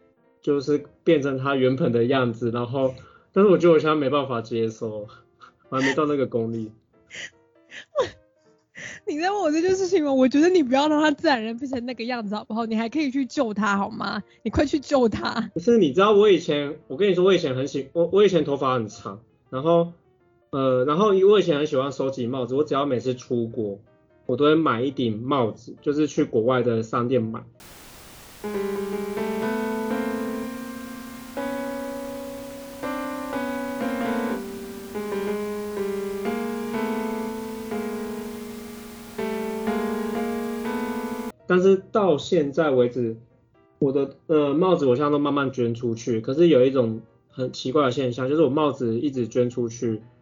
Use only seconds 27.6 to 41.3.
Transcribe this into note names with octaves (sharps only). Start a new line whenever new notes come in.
G#3
G3
G3
G#3
G3 A3
A3 B3
A#3 C4
B3 C#4
C4 D4
B3 C#4
A#3 C4
A#3
A3 B3
G3
G#3
G3
G#3
G3
G#3 A#3
A3 B3
G#3 A#3
G3 A3
G#3 A#3
G#3 A#3
A3 B3